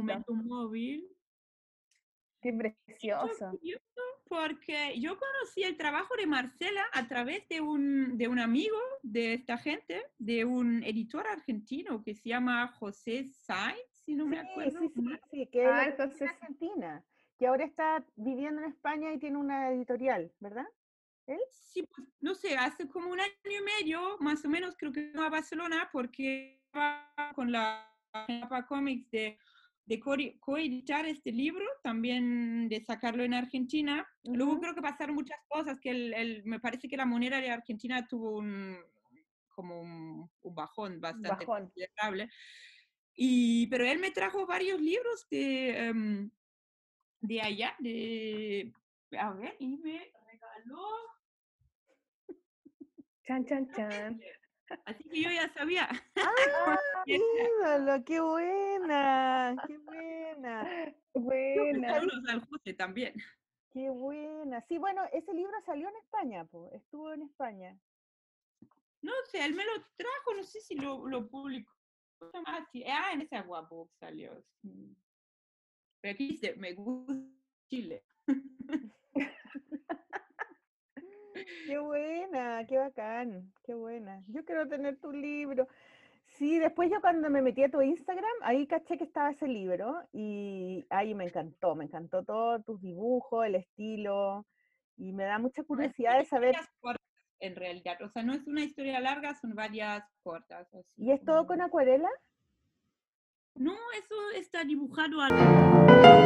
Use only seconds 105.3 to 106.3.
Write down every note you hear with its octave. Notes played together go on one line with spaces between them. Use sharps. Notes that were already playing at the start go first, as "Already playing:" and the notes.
Already playing: F2 A#4
D3 F3
F2
D3 F3
C3 B4
D#3 G#3 F5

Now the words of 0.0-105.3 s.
Momento Móvil. Qué es precioso. Porque yo conocí el trabajo de Marcela a través de un, de un amigo de esta gente, de un editor argentino que se llama José Sainz, si no me Sí, acuerdo. sí, sí, sí, que Ah, es entonces- Argentina, que ahora está viviendo en España y tiene una editorial, ¿verdad? Sí, pues no sé, hace como un año y medio, más o menos, creo que vino a Barcelona porque estaba con la Japa Comics de, de co- coeditar este libro, también de sacarlo en Argentina. Luego creo que pasaron muchas cosas, que el, el- me parece que la moneda de Argentina tuvo un como un, un bajón bastante Bajón. considerable. Y, pero él me trajo varios libros de, em, de allá, de, a ver, y me regaló Chan, chan, chan. Así que yo ya sabía. ¡Ah, ídolo! ¡Qué buena! ¡Qué buena! Buena. Saludos al José también. ¡Qué buena! Sí, bueno, ese libro salió en España, po, estuvo en España. No sé, él me lo trajo, no sé si lo, lo publicó. Ah, sí, ah, en ese Aguabook salió. sí. Pero aquí dice, me gusta Chile. ¡Qué buena! ¡Qué bacán! ¡Qué buena! Yo quiero tener tu libro. Sí, después yo cuando me metí a tu Instagram, ahí caché que estaba ese libro y ahí me encantó, me encantó todo, tus dibujos, el estilo y me da mucha curiosidad de saber, cortas, en realidad, o sea, no es una historia larga, son varias cortas. así ¿y es todo con acuarela? No, eso está dibujado a